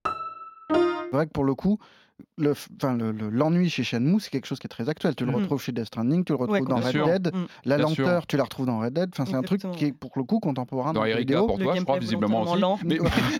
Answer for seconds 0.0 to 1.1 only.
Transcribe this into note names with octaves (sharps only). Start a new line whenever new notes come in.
E6
D#4 F4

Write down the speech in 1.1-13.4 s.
vrai que pour le coup, le, le- le- l'ennui chez Shenmue, c'est quelque chose qui est très actuel. Tu le Mm. retrouves chez Death Stranding, tu le retrouves Ouais, dans Red sûr. Dead. Mm. La Bien lenteur, tu la retrouves dans Red Dead. Enfin, c'est un truc qui est pour le coup contemporain dans, Dans Erika, vidéo. pour Le toi, je crois, visiblement aussi. lent. Mais-